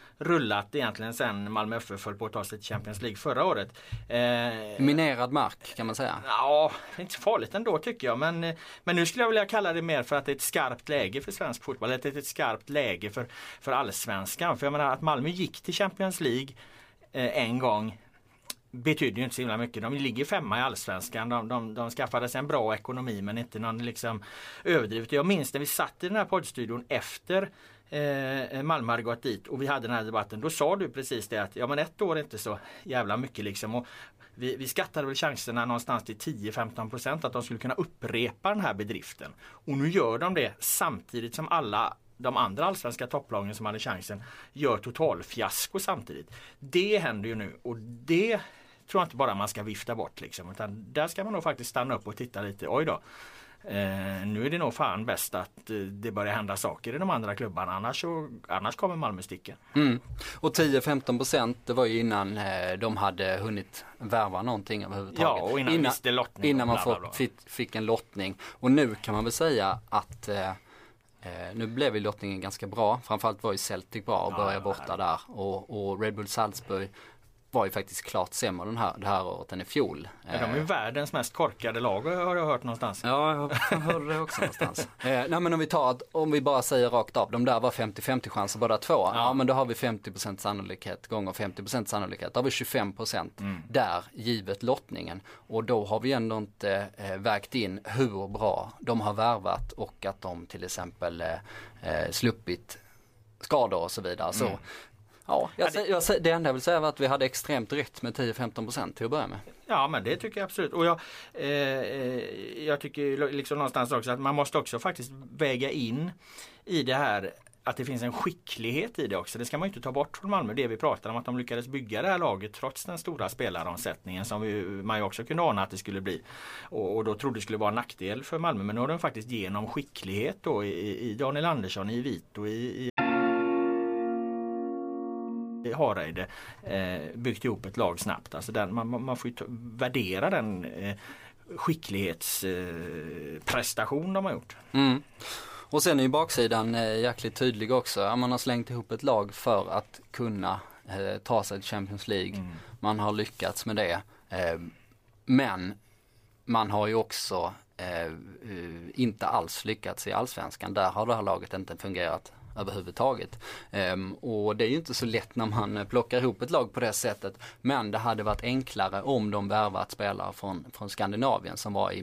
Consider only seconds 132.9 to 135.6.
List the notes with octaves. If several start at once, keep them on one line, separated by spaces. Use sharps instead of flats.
A#3 C#4 F4 F5 A5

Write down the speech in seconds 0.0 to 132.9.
rullat egentligen sen Malmö FF höll på att ta sig till Champions League förra året. Eh, Minerad mark kan man säga. Ja, inte så farligt ändå tycker jag. Men, men nu skulle jag vilja kalla det mer för att det är ett skarpt läge för svensk fotboll. Är ett skarpt läge för, för allsvenskan. För jag menar att Malmö gick till Champions League eh, en gång betyder ju inte så himla mycket. De ligger femma i Allsvenskan. De, de, de skaffade sig en bra ekonomi men inte någon liksom överdrivet. Jag minns när vi satt i den här poddstudion efter eh, Malmö hade gått dit och vi hade den här debatten. Då sa du precis det att ja men ett år är inte så jävla mycket liksom. Och vi, vi skattade väl chanserna någonstans till 10-15% att de skulle kunna upprepa den här bedriften. Och nu gör de det samtidigt som alla de andra allsvenska topplagen som hade chansen gör totalfiasko samtidigt. Det händer ju nu och det tror jag inte bara man ska vifta bort liksom. Utan där ska man nog faktiskt stanna upp och titta lite. Oj då. Eh, nu är det nog fan bäst att eh, det börjar hända saker i de andra klubbarna annars, så, annars kommer Malmö sticka. Mm. Och 10-15 procent det var ju innan eh, de hade hunnit värva någonting överhuvudtaget. Ja och innan, innan, lottning innan man bla, bla, bla. Fick, fick, en lottning. Och nu kan man väl säga att eh, nu blev ju lottningen ganska bra. Framförallt var ju Celtic bra och ja, börja borta där. Och, och, Red Bull Salzburg var ju faktiskt klart sämre den här, det här året än i fjol. Ja, de är ju eh, världens mest korkade lag har jag hört någonstans. Ja, jag hörde det också någonstans. Eh, nej men om vi tar, om vi bara säger rakt av, de där var 50-50 chanser båda två. Ja. ja. men då har vi 50% sannolikhet gånger 50% sannolikhet. Då har vi 25% mm. där givet lottningen. Och då har vi ändå inte eh, vägt in hur bra de har värvat och att de till exempel eh, eh sluppit skador och så vidare. Mm. Ja, jag, jag, det enda jag vill säga var att vi hade extremt rätt med 10-15% till att börja med. Ja men det tycker jag absolut. Och jag, eh, eh jag tycker liksom någonstans också att man måste också faktiskt väga in i det här att det finns en skicklighet i det också. Det ska man inte ta bort från Malmö. Det vi pratar om att de lyckades bygga det här laget trots den stora spelaromsättningen som vi, man ju också kunde ana att det skulle bli. Och, och då trodde det skulle vara en nackdel för Malmö. Men nu har de faktiskt genom skicklighet då i, i Daniel Andersson, i Vito, i,